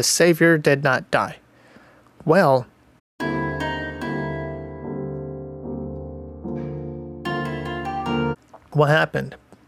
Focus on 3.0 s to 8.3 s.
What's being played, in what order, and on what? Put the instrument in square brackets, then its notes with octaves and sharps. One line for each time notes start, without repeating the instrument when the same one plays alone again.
[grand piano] D#2 D3 G3 C4 [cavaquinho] E4
[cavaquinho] D#4
[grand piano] D#2 D3 G3 C4 [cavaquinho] E4
[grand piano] D#2 D3 G3 C4
D#2 D3 G3 C4
D#2 D3 F3 A#3
[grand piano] D#2 D3 F3 A#3 [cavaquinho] F4
[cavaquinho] E4
F4
G4
[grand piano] D#2 D3 F3 A#3 [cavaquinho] A#4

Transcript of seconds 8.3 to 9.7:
what happened?